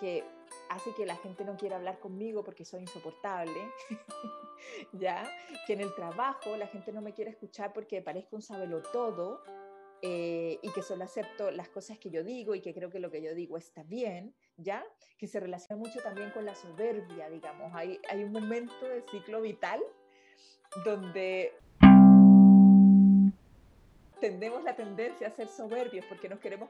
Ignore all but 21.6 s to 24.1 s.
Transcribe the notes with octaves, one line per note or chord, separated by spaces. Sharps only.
G3 C4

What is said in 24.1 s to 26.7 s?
tendemos la tendencia a ser soberbios porque nos queremos